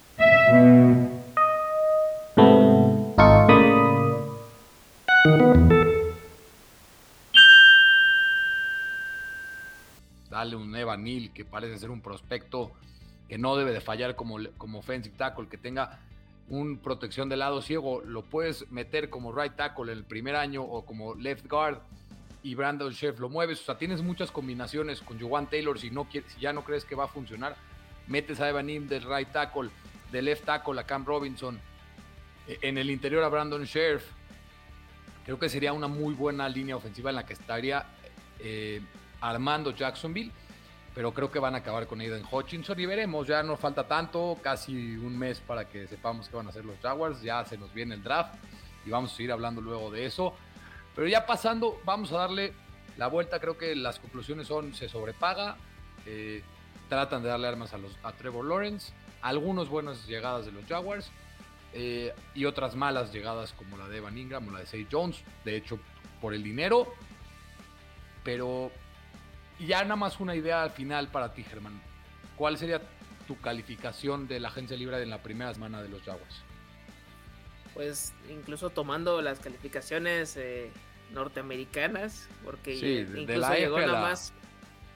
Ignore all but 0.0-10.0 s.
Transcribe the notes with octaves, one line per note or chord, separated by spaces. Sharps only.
E5
B2
D#5
G#2 C3 A3 B3
G#1 D#4 F4 A4 C#6
A2 C#3 A#3 D5 B5 D#6
F#5
D#3
B3
E2
A4
G6 F7 G7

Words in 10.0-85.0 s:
Dale un Evan Neal que parece ser un prospecto que no debe de fallar como, como offensive tackle, que tenga un protección de lado ciego, lo puedes meter como right tackle en el primer año o como left guard y Brandon Chef lo mueves. O sea, tienes muchas combinaciones con Juwan Taylor. Si, no si ya no crees que va a funcionar, metes a Evan Im del right tackle, del left tackle a Cam Robinson. E, en el interior a Brandon Sheriff. Creo que sería una muy buena línea ofensiva en la que estaría eh, armando Jacksonville. Pero creo que van a acabar con Aiden Hutchinson y veremos. Ya no falta tanto, casi un mes para que sepamos qué van a hacer los Jaguars. Ya se nos viene el draft y vamos a seguir hablando luego de eso. Pero ya pasando, vamos a darle la vuelta. Creo que las conclusiones son: se sobrepaga, eh, tratan de darle armas a, los, a Trevor Lawrence, algunas buenas llegadas de los Jaguars eh, y otras malas llegadas como la de Evan Ingram o la de Say Jones. De hecho, por el dinero. Pero ya nada más una idea al final para ti, Germán. ¿Cuál sería tu calificación de la agencia libre en la primera semana de los Jaguars? Pues incluso tomando las calificaciones eh, norteamericanas, porque incluso llegó nada más